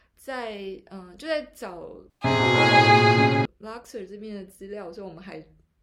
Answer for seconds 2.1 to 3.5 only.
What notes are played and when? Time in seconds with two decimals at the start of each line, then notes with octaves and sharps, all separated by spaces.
2.24 C3 G#4
2.40 B2
2.55 A2
2.71 A2
2.86 A#2
3.17 C#3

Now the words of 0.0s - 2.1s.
在嗯，就在找